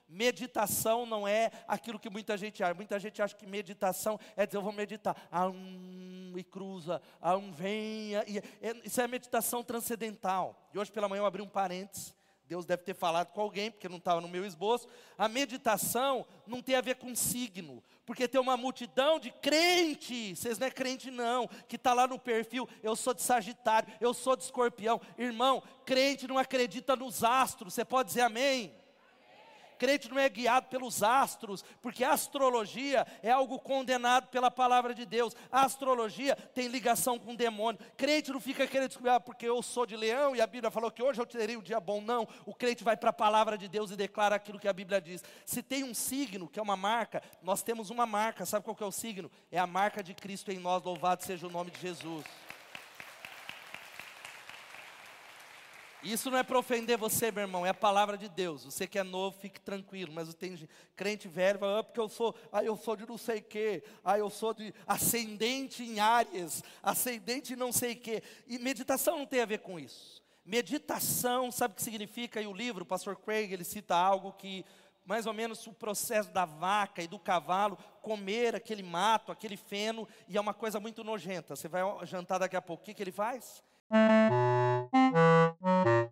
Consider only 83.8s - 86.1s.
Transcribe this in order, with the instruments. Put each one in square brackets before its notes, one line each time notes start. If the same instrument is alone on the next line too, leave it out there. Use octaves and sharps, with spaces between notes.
[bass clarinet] A3
A3
B2
C4
E3
F#3
A#2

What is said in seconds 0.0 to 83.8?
Meditação não é aquilo que muita gente acha. Muita gente acha que meditação é dizer, eu vou meditar. Ah, um, e cruza, ah, um venha. E, é, isso é meditação transcendental. E hoje pela manhã eu abri um parênteses Deus deve ter falado com alguém, porque não estava no meu esboço. A meditação não tem a ver com signo, porque tem uma multidão de crentes, vocês não é crente não, que está lá no perfil, eu sou de Sagitário, eu sou de Escorpião. Irmão, crente não acredita nos astros, você pode dizer amém? Crente não é guiado pelos astros, porque astrologia é algo condenado pela palavra de Deus. A astrologia tem ligação com o demônio. Crente não fica querendo descobrir, ah, porque eu sou de leão e a Bíblia falou que hoje eu terei um dia bom. Não, o crente vai para a palavra de Deus e declara aquilo que a Bíblia diz. Se tem um signo, que é uma marca, nós temos uma marca, sabe qual que é o signo? É a marca de Cristo em nós, louvado seja o nome de Jesus. Isso não é para ofender você, meu irmão, é a palavra de Deus. Você que é novo, fique tranquilo. Mas tem crente velho, fala, ah, porque eu sou, ah, eu sou de não sei quê, ah, eu sou de ascendente em áreas, ascendente em não sei quê. E meditação não tem a ver com isso. Meditação, sabe o que significa? E o livro, o pastor Craig, ele cita algo que mais ou menos o processo da vaca e do cavalo comer aquele mato, aquele feno, e é uma coisa muito nojenta. Você vai jantar daqui a pouco, o que, que ele faz?